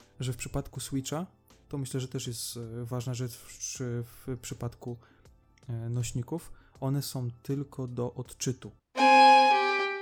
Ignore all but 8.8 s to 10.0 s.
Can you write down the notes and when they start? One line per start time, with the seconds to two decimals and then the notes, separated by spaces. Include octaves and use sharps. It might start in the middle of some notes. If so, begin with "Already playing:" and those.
8.96 C4 G#5
9.52 G4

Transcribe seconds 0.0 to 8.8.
że w przypadku Switcha, to myślę, że też jest e, ważna rzecz w, w przypadku e, nośników, one są tylko do odczytu.